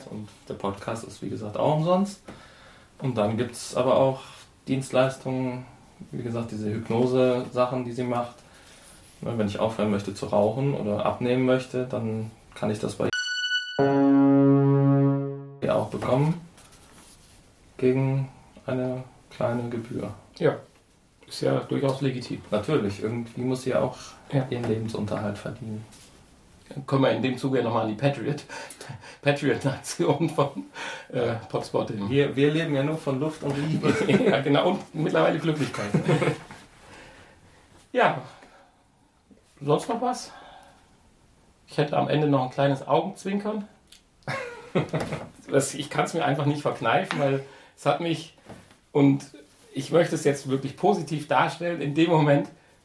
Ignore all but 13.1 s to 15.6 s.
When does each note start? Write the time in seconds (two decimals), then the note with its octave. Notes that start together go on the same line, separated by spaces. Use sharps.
13.13 F#6
13.79 C#3